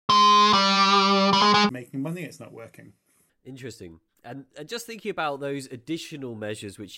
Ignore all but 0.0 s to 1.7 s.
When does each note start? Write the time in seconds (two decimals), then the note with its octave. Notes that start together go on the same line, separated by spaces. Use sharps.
0.10 G#3
0.53 G3
1.33 G3
1.42 G#3
1.54 G#3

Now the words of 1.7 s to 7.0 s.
making money, it's not working. Interesting. And, and just thinking about those additional measures which